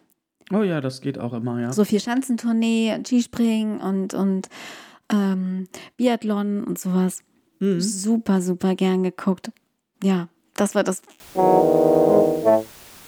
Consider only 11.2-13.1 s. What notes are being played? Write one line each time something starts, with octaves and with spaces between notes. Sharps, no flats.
E2 D#3 F#3
G#2 G#3
A2 A3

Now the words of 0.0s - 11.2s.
Oh ja, das geht auch immer, ja. So viel Schanzentournee, Skispringen und, und ähm, Biathlon und sowas. Mhm. Super, super gern geguckt. Ja, das war das,